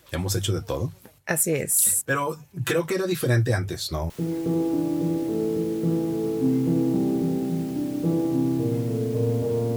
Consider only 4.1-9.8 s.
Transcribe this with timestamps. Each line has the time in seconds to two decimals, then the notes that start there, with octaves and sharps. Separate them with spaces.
4.18 E3
4.46 E3
4.73 D4
5.01 E3
5.28 A3
5.56 E3
5.83 E3
6.11 A3
6.39 C3
6.66 E3
6.93 G3
7.21 E3
7.49 E3
7.76 D4
8.04 E3
8.32 C3
8.59 A#2
8.87 A3
9.14 A#2
9.42 A#2